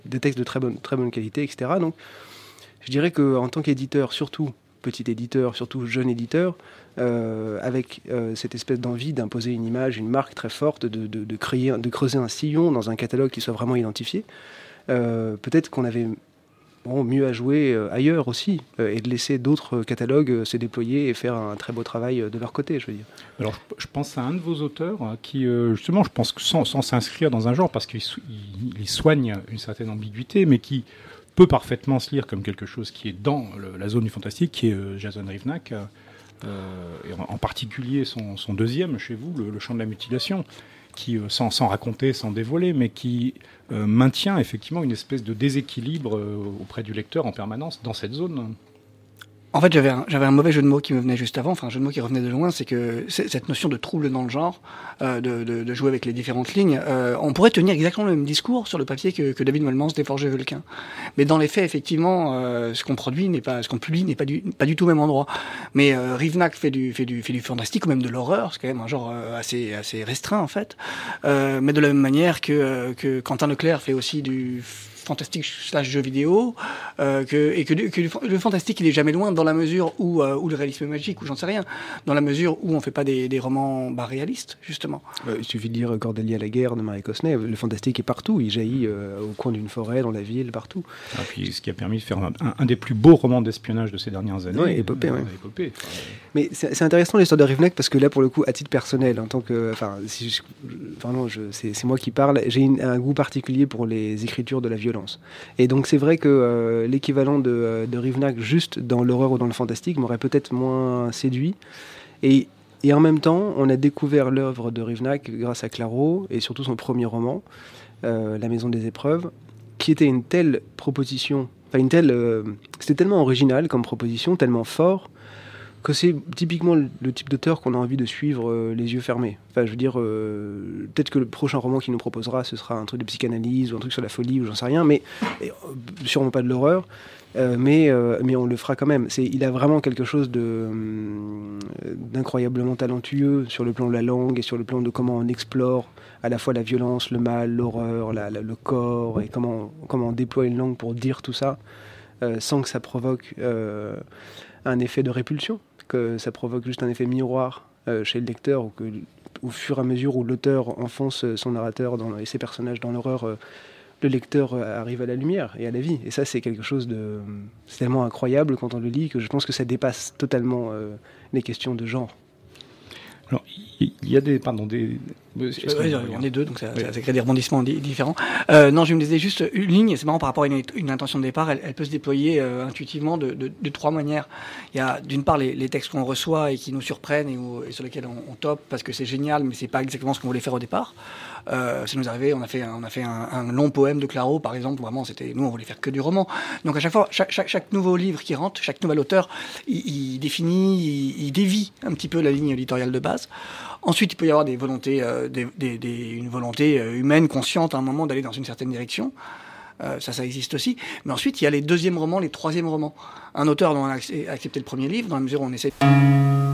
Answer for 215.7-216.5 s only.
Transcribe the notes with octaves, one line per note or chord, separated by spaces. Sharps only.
C#3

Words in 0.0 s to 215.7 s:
textes de très bonne, qualité, etc. Donc, je dirais qu'en tant qu'éditeur, surtout petit éditeur, surtout jeune éditeur, euh, avec euh, cette espèce d'envie d'imposer une image, une marque très forte, de, creuser un sillon dans un catalogue qui soit vraiment identifié. Euh, Peut-être qu'on avait bon, mieux à jouer euh, ailleurs aussi euh, et de laisser d'autres catalogues euh, se déployer et faire un très beau travail de leur côté, je veux dire. Alors, je, pense à un de vos auteurs hein, qui, justement, je pense que sans s'inscrire dans un genre, parce qu'il so- il- il soigne une certaine ambiguïté, mais qui peut parfaitement se lire comme quelque chose qui est dans la zone du fantastique, qui est Jason Rivnak, et en, particulier son, son deuxième chez vous, le, le chant de la mutilation, qui, sans, sans raconter, sans dévoiler, mais qui maintient effectivement une espèce de déséquilibre euh, auprès du lecteur en permanence dans cette zone. En fait, j'avais un, un mauvais jeu de mots qui me venait juste avant, enfin un jeu de mots qui revenait de loin, c'est que cette notion de trouble dans le genre, euh, de, de, de jouer avec les différentes lignes, euh, on pourrait tenir exactement le même discours sur le papier que, que David Malmans des Forges Vulcains. Mais dans les faits, effectivement, euh, ce qu'on produit n'est pas, ce qu'on publie n'est pas du, pas du tout au même endroit. Mais euh, Rivnak fait du, fait du, fait du fantastique ou même de l'horreur, c'est quand même un genre euh, assez, assez restreint en fait. Euh, mais de la même manière que, que Quentin Leclerc fait aussi du fantastique slash jeu vidéo, euh, que, et que, le fa- le fantastique il est jamais loin dans la mesure où, euh, où le réalisme est magique, ou j'en sais rien, dans la mesure où on fait pas des, des romans bah, réalistes, justement. Euh, il suffit de lire Cordelia la guerre de Marie Cosnay. Le fantastique est partout. Il jaillit euh, au coin d'une forêt, dans la ville, partout. Et puis, ce qui a permis de faire un, un- un des plus beaux romans d'espionnage de ces dernières années. Ouais, épopée, Euh, ouais. épopée. Mais c'est c'est intéressant l'histoire de Rivnek parce que là, pour le coup, à titre personnel, en tant que, enfin, si je- vraiment, je- c'est c'est moi qui parle. J'ai une- un goût particulier pour les écritures de la violence. Et donc, c'est vrai que euh, l'équivalent de, euh, de Rivnek juste dans l'horreur ou dans le fantastique m'aurait peut-être moins séduit. Et, en même temps, on a découvert l'œuvre de Rivnak grâce à Claro et surtout son premier roman, euh, La Maison des Épreuves, qui était une telle proposition, enfin une telle, c'était tellement original comme proposition, tellement fort que c'est typiquement le, type d'auteur qu'on a envie de suivre euh, les yeux fermés. Enfin, je veux dire, euh, peut-être que le prochain roman qu'il nous proposera, ce sera un truc de psychanalyse ou un truc sur la folie ou j'en sais rien, mais euh, sûrement pas de l'horreur. mais, mais on le fera quand même. C'est, il a vraiment quelque chose d'incroyablement talentueux sur le plan de la langue et sur le plan de comment on explore à la fois la violence, le mal, l'horreur, le corps et comment, comment on déploie une langue pour dire tout ça sans que ça provoque un effet de répulsion, que ça provoque juste un effet miroir euh, chez le lecteur, ou que au fur et à mesure où l'auteur enfonce son narrateur et ses personnages dans l'horreur, euh, le lecteur euh, arrive à la lumière et à la vie. Et ça, c'est quelque chose de tellement incroyable quand on le lit que je pense que ça dépasse totalement euh, les questions de genre. Alors, il y a des, pardon, des. Oui, on est deux, donc ça, oui. ça, crée des rebondissements différents. Euh, non, je me disais juste une ligne, c'est marrant par rapport à une, une intention de départ, elle, elle peut se déployer euh, intuitivement de, de, de, trois manières. Il y a d'une part les, les textes qu'on reçoit et qui nous surprennent et, où, et sur lesquels on, on top parce que c'est génial, mais c'est pas exactement ce qu'on voulait faire au départ. Euh, ça nous est arrivé, on a fait, on a fait un, un, long poème de Claro, par exemple, vraiment, c'était, nous, on voulait faire que du roman. Donc à chaque fois, chaque, chaque, chaque nouveau livre qui rentre, chaque nouvel auteur, il, il définit, il, il, dévie un petit peu la ligne éditoriale de base. Ensuite, il peut y avoir des euh, des, des, des, une volonté euh, humaine, consciente, à un moment, d'aller dans une certaine direction. Euh, ça, ça existe aussi. Mais ensuite, il y a les deuxièmes romans, les troisièmes romans. Un auteur dont on a accepté le premier livre, dans la mesure où on essaie